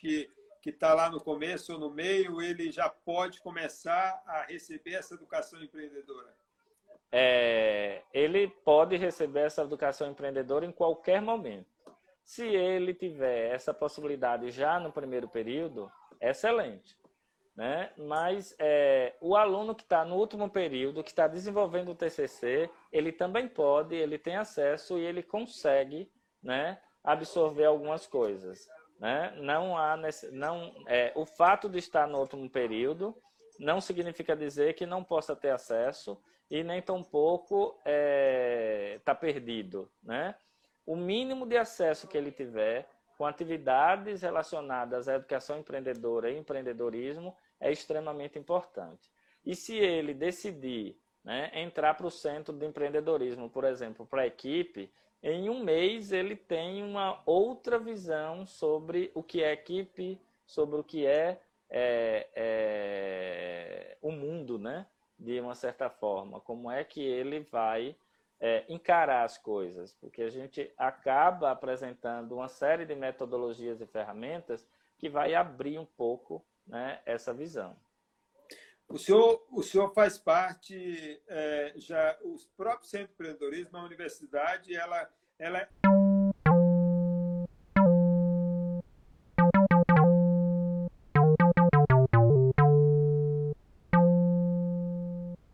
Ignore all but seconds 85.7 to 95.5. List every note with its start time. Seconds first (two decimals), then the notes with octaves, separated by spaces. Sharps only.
85.84 G3
86.46 D#3
86.51 F3
87.76 G3
87.86 F3
89.38 F3
89.54 G3
89.71 F3
89.89 F3
89.96 D#3
90.04 F3
91.15 D3
91.23 D#3
91.40 F3
91.57 F3
91.73 D3
91.90 C3
92.13 A#2
92.30 D3
92.35 C3
92.58 D3
93.93 F3